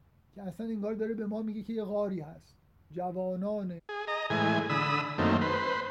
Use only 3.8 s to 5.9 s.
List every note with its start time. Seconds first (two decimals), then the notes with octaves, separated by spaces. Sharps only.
3.89 G#4
4.08 D#5 A#5
4.30 A2 E3 G#3 G#5
4.69 D3 B5 D#6 E6
5.18 F#2 D#3 A3 A#3 C4
5.41 B4 C5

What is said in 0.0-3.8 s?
که اصلا انگار داره به ما میگه که یه غاری هست. جوانان